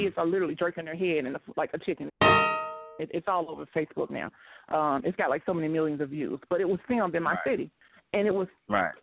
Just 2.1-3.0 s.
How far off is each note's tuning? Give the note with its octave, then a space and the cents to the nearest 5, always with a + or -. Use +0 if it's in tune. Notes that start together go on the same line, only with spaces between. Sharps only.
A#4 -30 D#5 +20